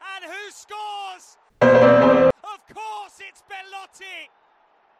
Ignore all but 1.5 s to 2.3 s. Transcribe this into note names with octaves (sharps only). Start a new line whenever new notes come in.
B2 C5
C5
C4 D5
E2 C5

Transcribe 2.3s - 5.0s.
Of course, it's Belotti.